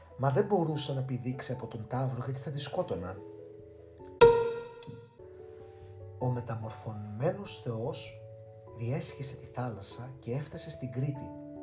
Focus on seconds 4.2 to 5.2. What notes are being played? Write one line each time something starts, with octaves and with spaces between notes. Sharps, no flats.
A#4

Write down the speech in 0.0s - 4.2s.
μα δεν μπορούσε να πηδήξει από τον Ταύρο γιατί θα τη σκότωναν.